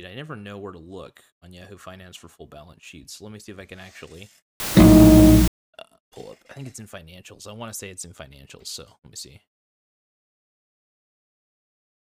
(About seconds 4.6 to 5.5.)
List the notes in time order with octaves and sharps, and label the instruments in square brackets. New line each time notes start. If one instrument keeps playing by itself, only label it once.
[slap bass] A#1 F#3 [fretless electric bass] A2 [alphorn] D#4